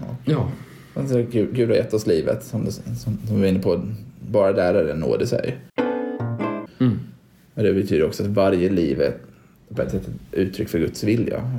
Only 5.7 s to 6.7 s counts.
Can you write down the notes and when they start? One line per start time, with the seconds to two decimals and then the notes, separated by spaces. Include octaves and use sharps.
5.78 B3 C#4 D4 A4 B4 C5
6.20 A#2
6.39 G#3 D4 E4 C5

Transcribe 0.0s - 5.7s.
Ja, Alltså, Gud, Gud har gett oss livet, som, det, som, som vi var inne på. Bara där är det nåd i sig.